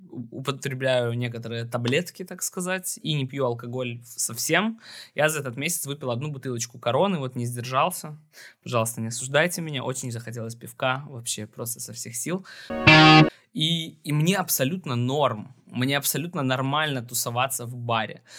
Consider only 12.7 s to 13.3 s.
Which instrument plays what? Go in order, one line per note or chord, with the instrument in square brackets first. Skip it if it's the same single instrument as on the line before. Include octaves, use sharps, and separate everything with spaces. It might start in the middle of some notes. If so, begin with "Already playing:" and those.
Already playing: [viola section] A#3 D#4 F#4 C#5
[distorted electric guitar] D#3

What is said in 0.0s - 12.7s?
употребляю некоторые таблетки, так сказать, и не пью алкоголь совсем. Я за этот месяц выпил одну бутылочку короны, вот не сдержался. Пожалуйста, не осуждайте меня. Очень захотелось пивка, вообще просто со всех сил.